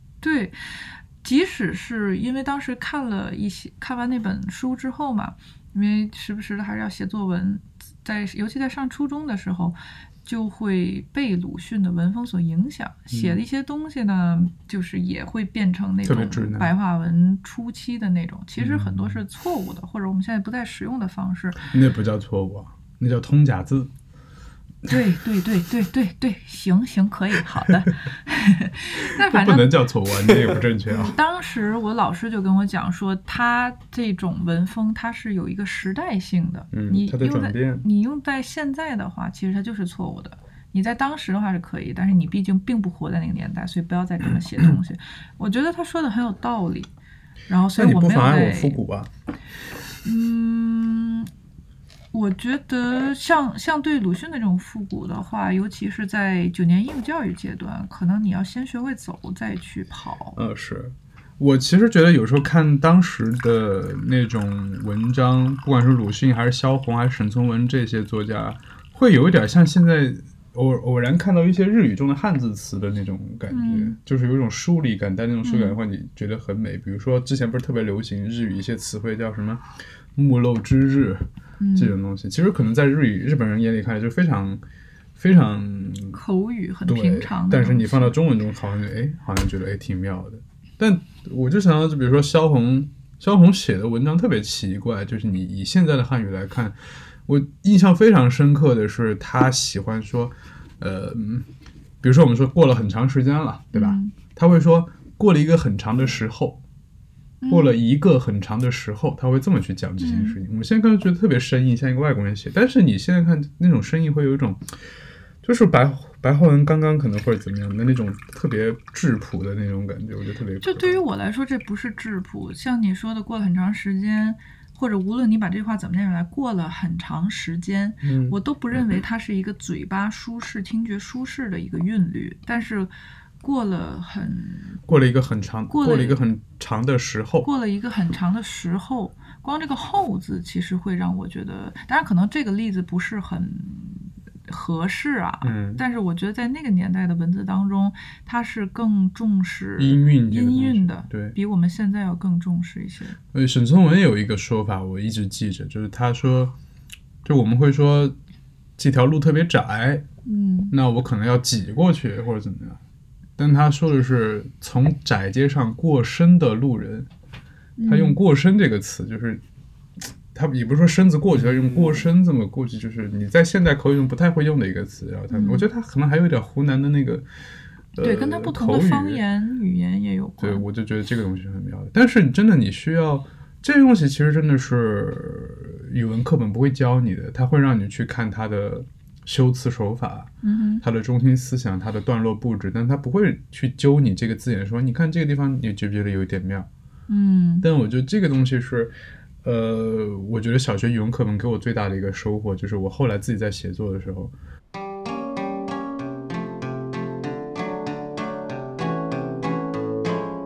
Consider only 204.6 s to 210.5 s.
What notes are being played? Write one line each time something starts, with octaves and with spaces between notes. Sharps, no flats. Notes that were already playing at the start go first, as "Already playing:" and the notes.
G3
A#3 C#4
G3
A#3 C#4
C3
F3 A3
C3
F3 A3
D3
F#3 A3 D4
D3
F#3 A3 D4
C3
E3 A3 C#4 F#4
C3
E3 A3 C#4 F#4
A2
F3 G#3 C#4 E4